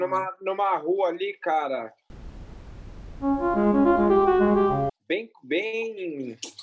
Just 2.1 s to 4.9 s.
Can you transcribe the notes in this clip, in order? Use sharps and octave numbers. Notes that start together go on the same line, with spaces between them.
C#4
F4
G#3
C#4
F4
G#3
G4
F#4
G#3
G4
C#3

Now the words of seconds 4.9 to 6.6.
bem, bem.